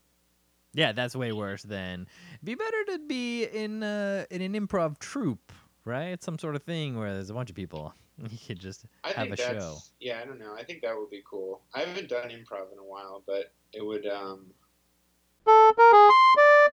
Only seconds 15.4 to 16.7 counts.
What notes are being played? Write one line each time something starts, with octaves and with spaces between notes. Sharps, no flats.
A4
A#4
G#4
C6
D5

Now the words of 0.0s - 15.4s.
Yeah, that's way worse than. Be better to be in uh, in an improv troupe, right? Some sort of thing where there's a bunch of people. You could just I have think a show. yeah, I don't know. I think that would be cool. I haven't done improv in a while, but it would um